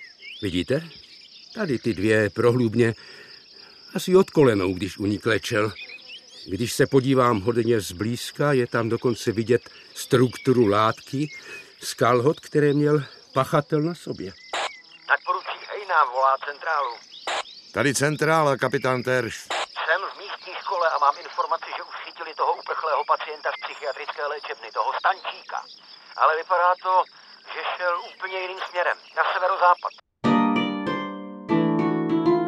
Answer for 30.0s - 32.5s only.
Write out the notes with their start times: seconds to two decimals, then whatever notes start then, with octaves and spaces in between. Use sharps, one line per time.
30.24 G3 A#3 D4 D#5
30.56 D5
30.87 C5
31.49 E3 A3 D4
31.79 F#4
32.09 E4
32.26 F4